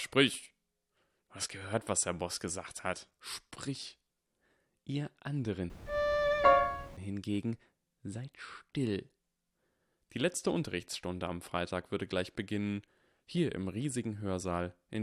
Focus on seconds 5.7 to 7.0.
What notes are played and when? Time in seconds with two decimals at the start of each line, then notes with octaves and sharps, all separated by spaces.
5.90 D5
6.44 C#5 F5